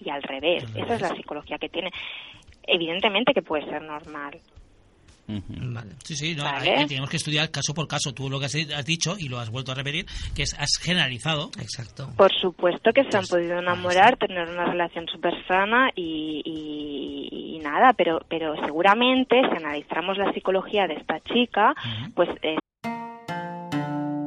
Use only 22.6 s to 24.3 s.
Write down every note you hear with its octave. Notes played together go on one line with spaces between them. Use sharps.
A#3
F3
D3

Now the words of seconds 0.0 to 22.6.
y al revés? Esa es la psicología que tiene. Evidentemente que puede ser normal. Vale. Sí, sí, no, Vale. hay- tenemos que estudiar caso por caso. Tú lo que has, has dicho y lo has vuelto a repetir, que es, has generalizado. Exacto. Por supuesto que se han podido enamorar, tener una relación súper sana y, y- y nada, pero, pero seguramente si analizáramos la psicología de esta chica, pues eh,